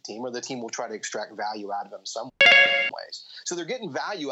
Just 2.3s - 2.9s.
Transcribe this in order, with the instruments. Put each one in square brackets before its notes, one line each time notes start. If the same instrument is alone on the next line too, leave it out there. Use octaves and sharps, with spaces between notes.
[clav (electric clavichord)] C#5
F5
C#5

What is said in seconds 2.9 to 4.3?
ways. So they're getting value